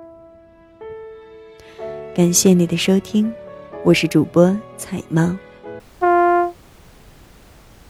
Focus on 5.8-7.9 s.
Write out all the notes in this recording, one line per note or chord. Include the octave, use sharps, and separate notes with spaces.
F4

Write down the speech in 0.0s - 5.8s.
感谢你的收听，我是主播彩猫，